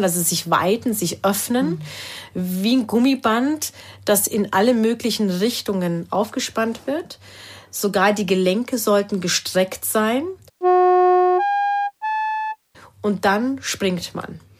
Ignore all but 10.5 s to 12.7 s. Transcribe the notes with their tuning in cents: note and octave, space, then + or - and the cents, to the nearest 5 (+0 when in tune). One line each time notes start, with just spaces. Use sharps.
F#4 -30
G#5 -45
A5 -25